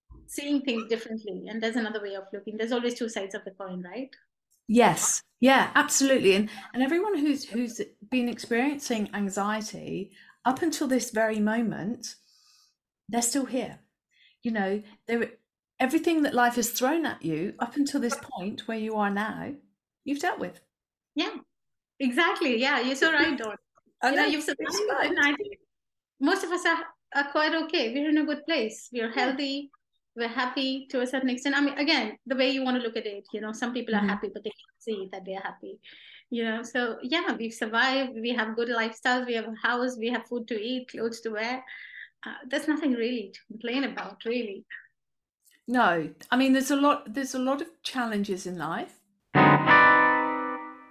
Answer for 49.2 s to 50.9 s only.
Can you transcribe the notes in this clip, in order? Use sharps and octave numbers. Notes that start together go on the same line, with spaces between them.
D3 F#3 G#3 B3 C4 D#4
C4 D#4 E4 B4 D5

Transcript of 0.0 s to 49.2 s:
seeing things differently and there's another way of looking. There's always two sides of the coin right yes yeah absolutely and and everyone who's who's been experiencing anxiety up until this very moment they're still here you know they're everything that life has thrown at you up until this point where you are now, you've dealt with. Yeah, exactly. Yeah, you're so right, Dawn. I You know, know, you've survived, and I think most of us are, are quite okay. We're in a good place. We're healthy. We're happy to a certain extent. I mean, again, the way you want to look at it, you know, some people are Mhm. happy, but they can't see that they're happy. You know, so yeah, we've survived. We have good lifestyles. We have a house. We have food to eat, clothes to wear. Uh, there's nothing really to complain about, really. No, I mean there's a lot there's a lot of challenges in life,